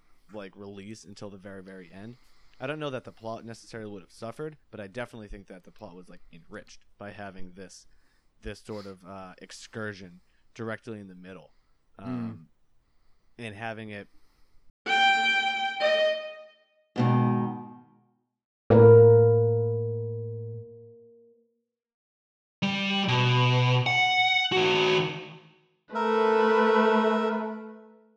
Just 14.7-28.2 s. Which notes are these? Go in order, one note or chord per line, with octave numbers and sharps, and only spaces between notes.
G5
D#5
G#2 B2 D#3
A2 A#3 A#4 B4
G3
B2
F#5
D#3 F#4
A3 A#4 B4 E5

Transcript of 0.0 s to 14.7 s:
like release until the very very end. I don't know that the plot necessarily would have suffered, but I definitely think that the plot was like enriched by having this this sort of uh, excursion directly in the middle, um, and having it